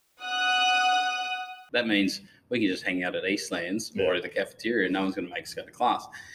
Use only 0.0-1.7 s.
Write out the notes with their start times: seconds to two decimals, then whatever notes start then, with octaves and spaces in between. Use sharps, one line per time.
0.22 F#5 D#6 F#6